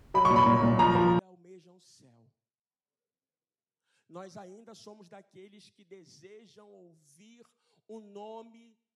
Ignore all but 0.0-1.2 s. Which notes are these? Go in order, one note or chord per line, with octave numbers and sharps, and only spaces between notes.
F#3 B5
C#6
A#2
B5
A#2
A#2
F3 A#5
F3